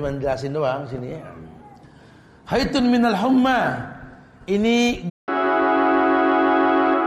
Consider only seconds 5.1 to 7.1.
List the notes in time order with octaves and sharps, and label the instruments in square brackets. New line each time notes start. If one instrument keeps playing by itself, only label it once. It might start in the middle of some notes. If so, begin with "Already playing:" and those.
[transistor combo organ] C#4 E4 F#4 G#4